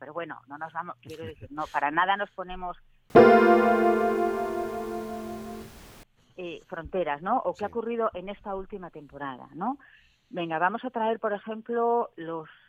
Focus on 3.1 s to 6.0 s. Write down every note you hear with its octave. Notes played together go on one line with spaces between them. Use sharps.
A3 A#3 F4 G4 B4